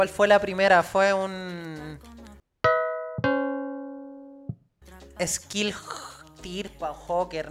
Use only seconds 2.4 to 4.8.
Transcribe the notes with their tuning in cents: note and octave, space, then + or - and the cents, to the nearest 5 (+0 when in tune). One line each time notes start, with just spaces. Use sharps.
B4 +0 D#5 +45
C#4 +0 C5 -20